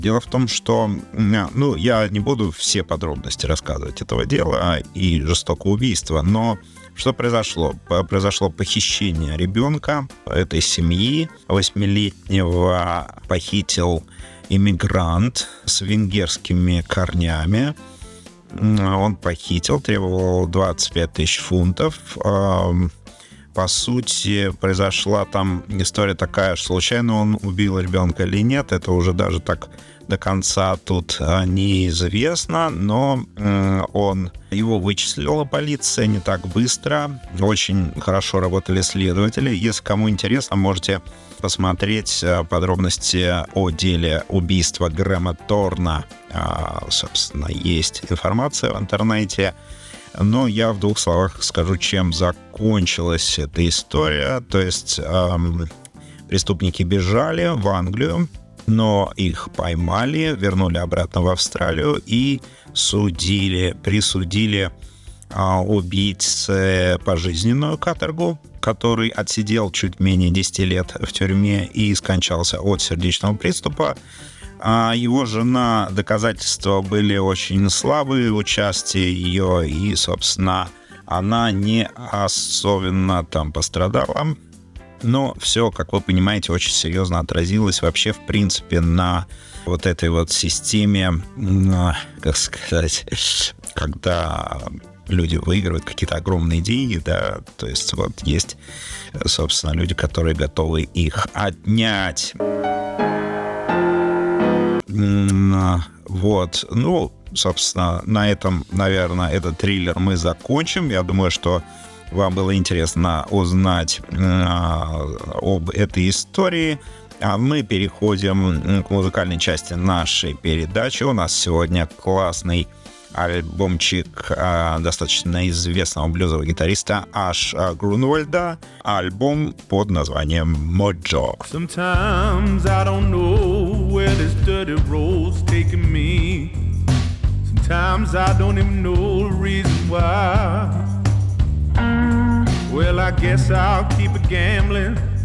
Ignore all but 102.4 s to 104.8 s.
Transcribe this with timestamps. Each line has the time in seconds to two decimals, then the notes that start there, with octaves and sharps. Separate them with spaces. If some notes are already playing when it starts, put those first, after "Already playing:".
Already playing: G#2 G#3 D4
102.64 F#5
102.99 G#1 G#2 G#3 G#5
103.69 F1 F2 F3 A5
104.40 G#2 F3 B3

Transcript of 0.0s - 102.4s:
Дело в том, что, ну, я не буду все подробности рассказывать этого дела и жестокого убийства, но что произошло? Произошло похищение ребенка этой семьи. Восьмилетнего похитил иммигрант с венгерскими корнями. Он похитил, требовал 25 тысяч фунтов. По сути, произошла там история такая, что случайно он убил ребенка или нет, это уже даже так до конца тут а, неизвестно, но он его вычислила полиция не так быстро. Очень хорошо работали следователи. Если кому интересно, можете посмотреть а, подробности о деле убийства Грэма Торна. А, собственно, есть информация в интернете. Но я в двух словах скажу, чем закончилась эта история. То есть эм, преступники бежали в Англию, но их поймали, вернули обратно в Австралию и судили, присудили а, убийце пожизненную каторгу, который отсидел чуть менее 10 лет в тюрьме и скончался от сердечного приступа. А его жена, доказательства были очень слабые, участие ее, и, собственно, она не особенно там пострадала. Но все, как вы понимаете, очень серьезно отразилось вообще, в принципе, на вот этой вот системе, как сказать, когда люди выигрывают какие-то огромные деньги, да, то есть вот есть, собственно, люди, которые готовы их отнять.